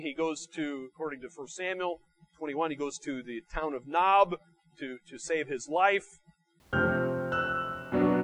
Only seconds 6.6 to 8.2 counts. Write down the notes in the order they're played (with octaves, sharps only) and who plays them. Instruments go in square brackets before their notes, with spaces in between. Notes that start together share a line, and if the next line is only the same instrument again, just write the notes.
[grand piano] C3 F3 A3 C4 F6 G6
E6 F#6
B2 F#3 B3 D4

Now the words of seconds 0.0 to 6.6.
He goes to, according to 1 Samuel, 21, he goes to the town of Nob to, to save his life.